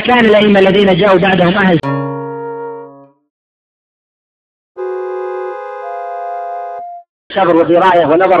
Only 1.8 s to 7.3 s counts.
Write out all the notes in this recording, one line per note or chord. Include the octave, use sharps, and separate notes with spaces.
C#3 A#4
F#4 G#4 B4 C5
F5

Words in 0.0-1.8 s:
كان الأئمة الذين جاءوا بعدهم أهل